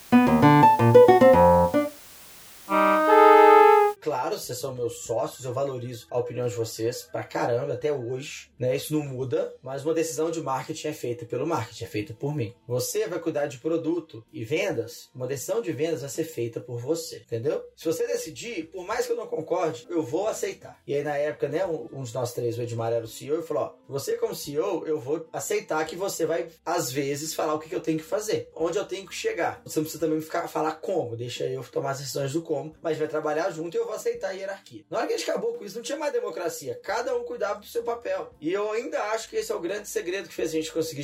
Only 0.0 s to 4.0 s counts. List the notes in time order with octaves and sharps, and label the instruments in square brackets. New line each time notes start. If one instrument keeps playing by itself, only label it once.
[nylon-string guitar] B3
D#2
D3
A5
A#2
B4
F#4
C4
F2
D4
[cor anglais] G3 [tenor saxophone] D#4
[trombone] G#4 [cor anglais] A4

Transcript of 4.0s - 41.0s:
Claro, vocês são meus sócios, eu valorizo a opinião de vocês pra caramba até hoje, né? Isso não muda, mas uma decisão de marketing é feita pelo marketing, é feita por Você vai cuidar de produto e vendas, uma decisão de vendas vai ser feita por você, entendeu? Se você decidir, por mais que eu não concorde, eu vou aceitar. E aí na época, né, um, um dos nós três, o Edmar era o CEO, e falou, ó, você como CEO, eu vou aceitar que você vai, às vezes, falar o que, que eu tenho que fazer, onde eu tenho que chegar. Você não precisa também ficar, falar como, deixa eu tomar as decisões do como, mas vai trabalhar junto e eu vou aceitar a hierarquia. Na hora que a gente acabou com isso, não tinha mais democracia. Cada um cuidava do seu papel. E eu ainda acho que esse é o grande segredo que fez a gente conseguir